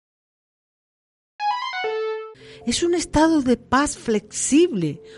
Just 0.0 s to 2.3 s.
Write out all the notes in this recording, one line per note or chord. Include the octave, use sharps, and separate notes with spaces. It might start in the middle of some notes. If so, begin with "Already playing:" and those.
G#5
B5
C6
F#5
A4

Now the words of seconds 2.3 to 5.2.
Es un estado de paz flexible,